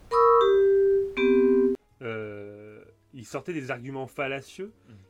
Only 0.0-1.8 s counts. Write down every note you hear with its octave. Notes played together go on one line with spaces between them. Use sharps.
A#4 B5 C#6 D#6 E6
G4
B3 C4 G4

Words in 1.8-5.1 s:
euh, il sortait des arguments fallacieux Mhm.